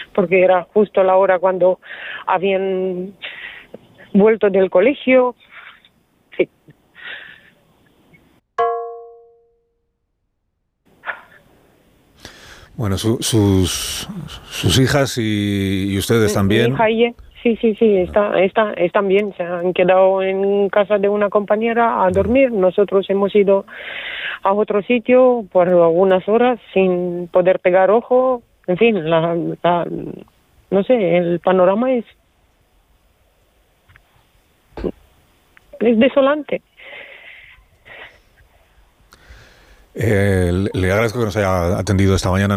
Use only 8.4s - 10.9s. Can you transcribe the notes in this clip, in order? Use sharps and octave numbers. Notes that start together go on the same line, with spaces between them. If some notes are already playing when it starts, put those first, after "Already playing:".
A#4 F5 C6 C#6 G#6